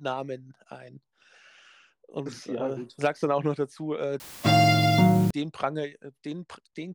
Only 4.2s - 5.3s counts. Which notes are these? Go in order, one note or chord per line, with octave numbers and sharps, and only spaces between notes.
A2 D#3 F5
F#3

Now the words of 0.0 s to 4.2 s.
Namen ein. Und ja, äh, sagst dann auch noch dazu, äh,